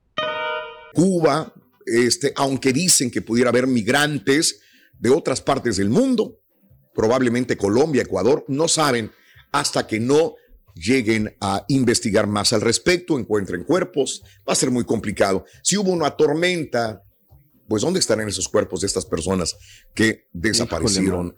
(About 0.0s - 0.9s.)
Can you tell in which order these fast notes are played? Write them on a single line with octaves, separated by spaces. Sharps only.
D#5 B4 A#4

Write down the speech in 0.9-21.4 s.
Cuba, este, aunque dicen que pudiera haber migrantes de otras partes del mundo, probablemente Colombia, Ecuador, no saben hasta que no lleguen a investigar más al respecto, encuentren cuerpos, va a ser muy complicado. Si hubo una tormenta, pues ¿dónde estarán esos cuerpos de estas personas que desaparecieron